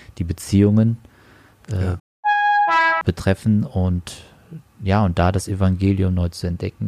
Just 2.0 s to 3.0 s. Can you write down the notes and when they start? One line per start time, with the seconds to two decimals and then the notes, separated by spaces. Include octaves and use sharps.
2.24 G#5
2.67 E4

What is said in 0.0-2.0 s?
die Beziehungen äh, Ja.